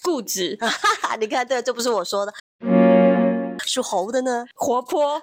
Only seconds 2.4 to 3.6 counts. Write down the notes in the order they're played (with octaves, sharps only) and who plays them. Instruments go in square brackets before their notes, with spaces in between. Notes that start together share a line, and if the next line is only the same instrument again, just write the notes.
[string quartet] F#3 A#3 C#4 F4